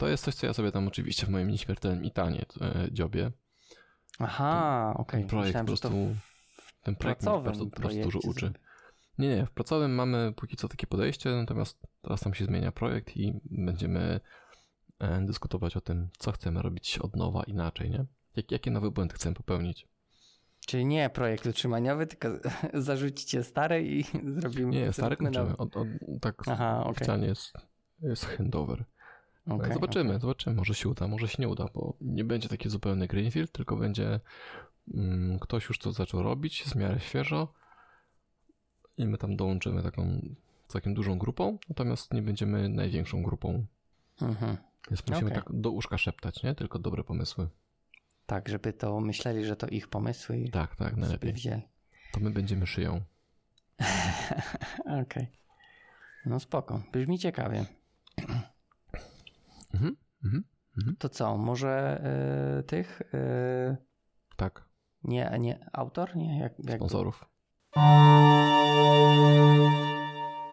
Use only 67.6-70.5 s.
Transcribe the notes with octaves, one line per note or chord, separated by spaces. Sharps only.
D3 D5 A#5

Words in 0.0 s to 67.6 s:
to jest coś, co ja sobie tam oczywiście w moim nieśmiertelnym Itanie e, dziobie. Aha, okej. Ten projekt Myślałem, po prostu, ten projekt bardzo, bardzo dużo uczy. zrobi- Nie, nie, w pracowym mamy póki co takie podejście, natomiast teraz tam się zmienia projekt i będziemy e, dyskutować o tym, co chcemy robić od nowa inaczej, nie? Jak, jaki nowy błęd chcę popełnić? Czyli nie projekt utrzymaniowy, tylko zarzucicie stary i zrobimy Nie, stary kończymy. O, o, tak Aha, oficjalnie jest, jest handover. Okej, zobaczymy, okej. zobaczymy. Może się uda, może się nie uda, bo nie będzie taki zupełny greenfield, tylko będzie mm, ktoś już to zaczął robić w miarę świeżo i my tam dołączymy taką całkiem dużą grupą, natomiast nie będziemy największą grupą, Mhm. więc musimy Okej. tak do uszka szeptać, nie? Tylko dobre pomysły. Tak, żeby to myśleli, że to ich pomysły i Tak, tak, najlepiej. wzięli. To my będziemy szyją. Okej. No spoko, brzmi ciekawie. Mhm, mhm. To co, może y, tych... Y, Tak, nie, nie, autor? Nie, jak, jak sponsorów